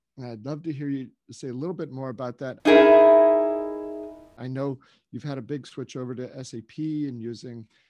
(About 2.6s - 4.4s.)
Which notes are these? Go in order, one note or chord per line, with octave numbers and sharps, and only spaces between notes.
D#4 E4 G#4 A#4 E5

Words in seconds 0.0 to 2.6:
I'd love to hear you say a little bit more about that.